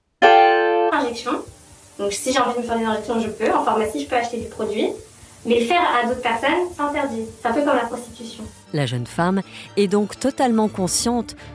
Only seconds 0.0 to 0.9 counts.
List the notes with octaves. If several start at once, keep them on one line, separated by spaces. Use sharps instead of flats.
F4 A4 D5 G5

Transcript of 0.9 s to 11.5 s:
injections. Donc si j'ai envie de me faire des injections, je peux. En pharmacie, je peux acheter du produit. Mais le faire à d'autres personnes, c'est interdit. C'est un peu comme la prostitution. La jeune femme est donc totalement consciente